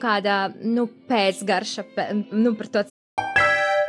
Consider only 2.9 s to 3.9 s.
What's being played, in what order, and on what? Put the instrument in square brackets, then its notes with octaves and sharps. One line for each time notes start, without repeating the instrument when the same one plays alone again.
[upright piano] G5
[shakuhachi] D5 [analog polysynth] G5 [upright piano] E6 B6 E7 [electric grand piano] G#6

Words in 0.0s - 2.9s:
kāda nu, pēcgarša nu, par to